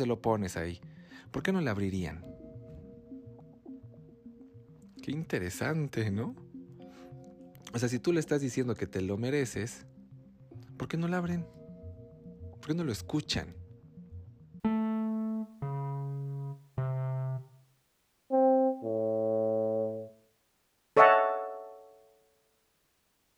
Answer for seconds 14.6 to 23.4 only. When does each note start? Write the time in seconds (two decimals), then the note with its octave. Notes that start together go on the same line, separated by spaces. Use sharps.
14.64 A3
15.62 C#3
16.78 C3
18.31 C4
18.83 A2
20.97 A4 C#5 D#5 E5 F#5 A5